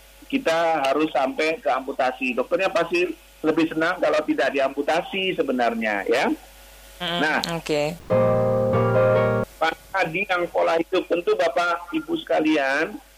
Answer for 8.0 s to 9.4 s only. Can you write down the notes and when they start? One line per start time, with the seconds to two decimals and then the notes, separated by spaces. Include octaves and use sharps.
8.10 A#2 G3 A#3 C5 D#5
8.73 A#2 G3 A#3 C#5 F5
8.94 C5 D#5
9.15 A#4 C#5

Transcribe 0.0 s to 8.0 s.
kita harus sampai ke amputasi. Dokternya pasti lebih senang kalau tidak diamputasi sebenarnya ya. Mm-mm. Nah. oke.